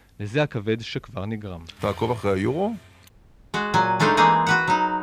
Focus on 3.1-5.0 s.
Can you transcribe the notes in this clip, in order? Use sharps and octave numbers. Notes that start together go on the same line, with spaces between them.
G#3 F#4
A#2 F#3 G#5
G#3 A3 D4 D#4 C5 F5
E3 G#3 A#3 C4 D#4 G#4
F#4 B4 F#5
F#3 D#4